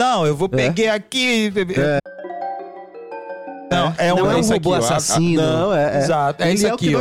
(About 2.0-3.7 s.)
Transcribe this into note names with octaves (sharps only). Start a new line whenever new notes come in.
C#5
D5
F4
F5
C#5 G5
G4
F4
A#4
C#5 A5
C#5
C#4